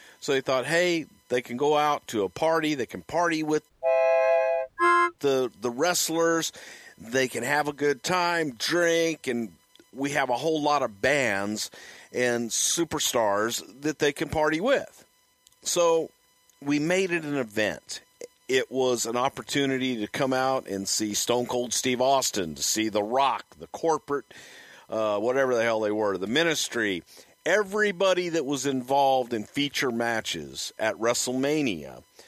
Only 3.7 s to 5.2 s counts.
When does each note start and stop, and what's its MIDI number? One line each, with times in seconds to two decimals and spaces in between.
3.83 4.62 72
3.83 4.62 76
3.83 4.62 80
4.79 5.04 65
4.79 5.04 84
4.79 5.04 88
4.79 5.04 92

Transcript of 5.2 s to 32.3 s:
the the wrestlers, they can have a good time, drink, and we have a whole lot of bands and superstars that they can party with. So we made it an event. It was an opportunity to come out and see Stone Cold Steve Austin, to see The Rock, the corporate, uh, whatever the hell they were, the ministry, everybody that was involved in feature matches at WrestleMania